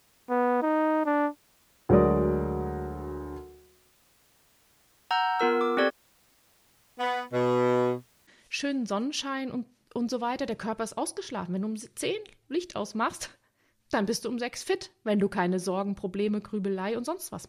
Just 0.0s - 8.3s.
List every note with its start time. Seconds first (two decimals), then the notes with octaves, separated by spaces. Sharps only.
0.29 B3
0.62 D#4
1.06 D4
1.89 D2 F#3 G#3 A#4 D5 D#6
5.11 F#5 A#5 E6 G6
5.40 B3 F4 A#4 E6
5.61 D6
5.77 C4 G4 A4 D5 G#6
6.99 B3
7.33 B2